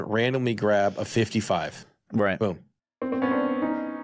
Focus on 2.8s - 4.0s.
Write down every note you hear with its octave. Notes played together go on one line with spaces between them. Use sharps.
C4
C4
B3 C#4
C4 D4
C#4 D#4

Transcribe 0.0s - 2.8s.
randomly grab a 55 Right. boom